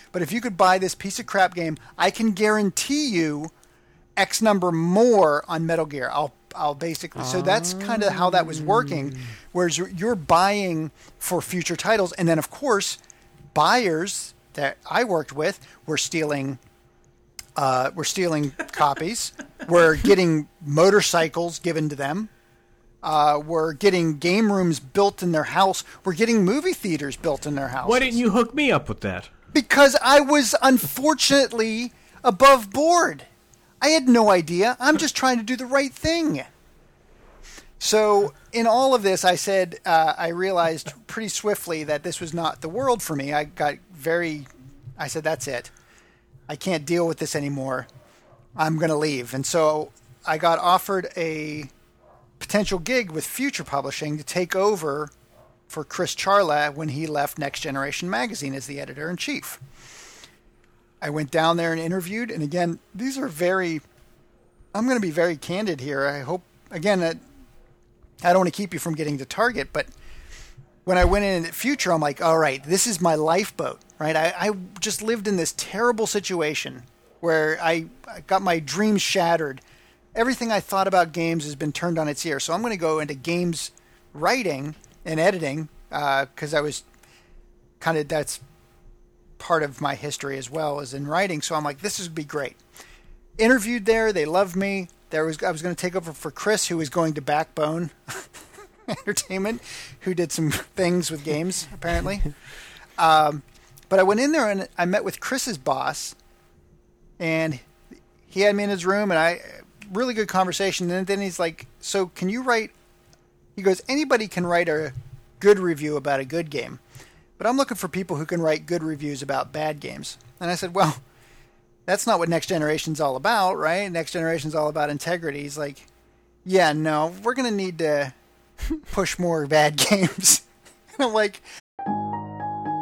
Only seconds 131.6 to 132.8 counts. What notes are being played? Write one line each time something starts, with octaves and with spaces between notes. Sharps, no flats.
G5
G#1 G#2 D#3 G#5
A#5
G#5
D#3 G#5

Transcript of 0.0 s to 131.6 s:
But if you could buy this piece of crap game, I can guarantee you X number more on Metal Gear. I'll I'll basically so that's kind of how that was working. Whereas you're- you're buying for future titles, and then of course buyers that I worked with were stealing uh, we're stealing copies. We're getting motorcycles given to them. Uh, we're getting game rooms built in their house. We're getting movie theaters built in their house. Why didn't you hook me up with that? Because I was unfortunately above board. I had no idea. I'm just trying to do the right thing. So, in all of this, I said, uh, I realized pretty swiftly that this was not the world for me. I got very, I said, that's it. I can't deal with this anymore. I'm going to leave. And so I got offered a potential gig with Future Publishing to take over for Chris Charla when he left Next Generation Magazine as the editor in chief. I went down there and interviewed, and again, these are very. I'm going to be very candid here. I hope, again, that I don't want to keep you from getting to Target, but when I went in at Future, I'm like, all right, this is my lifeboat, right? I, I just lived in this terrible situation where I, I got my dreams shattered. Everything I thought about games has been turned on its ear. So I'm going to go into games writing and editing because I was kind of that's part of my history as well as in writing. So I'm like, this would be great. interviewed there. They loved me. There was I was going to take over for Chris, who was going to Backbone Entertainment, who did some things with games apparently. Um, but I went in there and I met with Chris's boss, and he had me in his room, and I really good conversation. And then he's like, "So can you write?" He goes, "Anybody can write a good review about a good game, but I'm looking for people who can write good reviews about bad games." And I said, "Well." That's not what Next Generation's all about, right? Next Generation's all about integrity. He's like, yeah, no, we're to need to push more bad games. And I'm like,